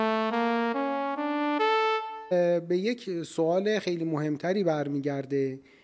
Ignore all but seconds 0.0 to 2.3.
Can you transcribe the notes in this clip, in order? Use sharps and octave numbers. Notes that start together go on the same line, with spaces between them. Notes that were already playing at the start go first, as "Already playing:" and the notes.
Already playing: A3
A#3
C#4
D4
A4